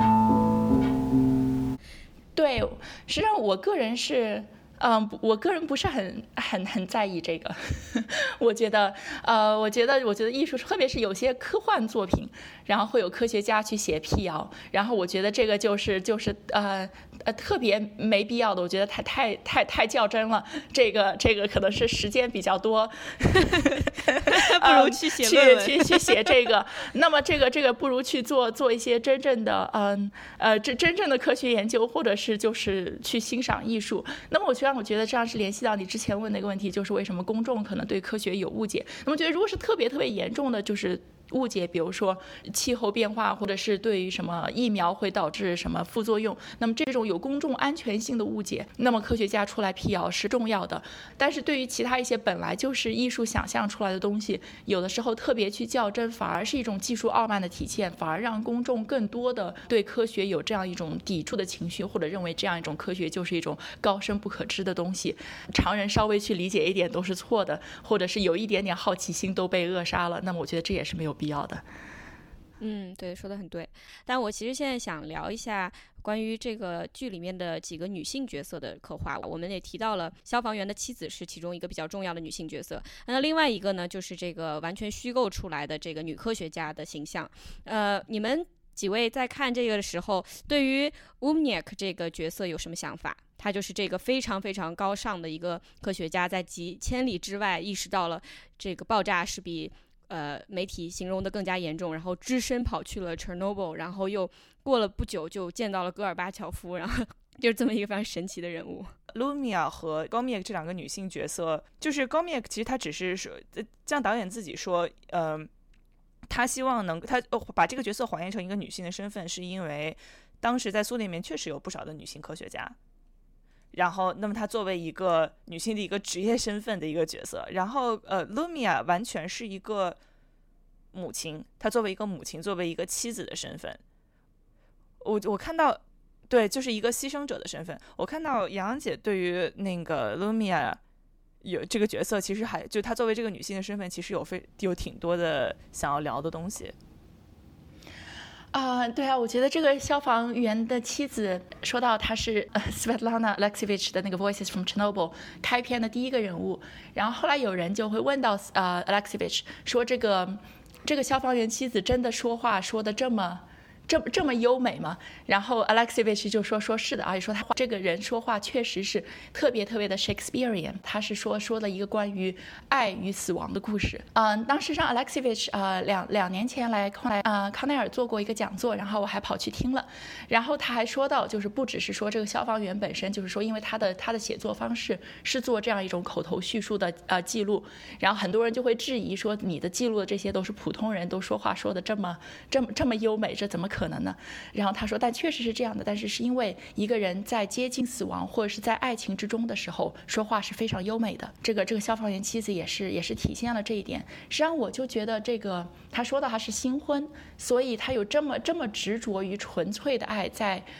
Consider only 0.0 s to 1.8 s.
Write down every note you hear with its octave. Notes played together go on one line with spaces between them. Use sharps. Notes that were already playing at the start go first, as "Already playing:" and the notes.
Already playing: A2 A5
E3
C2
C3